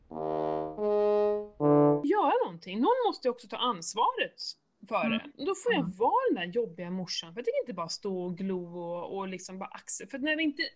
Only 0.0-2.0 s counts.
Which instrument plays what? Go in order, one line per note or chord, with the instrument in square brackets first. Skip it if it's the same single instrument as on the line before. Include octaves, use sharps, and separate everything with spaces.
[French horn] D#2
G#3
[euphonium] D3 [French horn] E3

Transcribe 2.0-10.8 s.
göra någonting. Någon måste ju också ta ansvaret för det. Och då får jag Mm. vara den där jobbiga morsan, för jag tänker inte bara stå och glo och, och liksom bara acceptera. För när vi inte,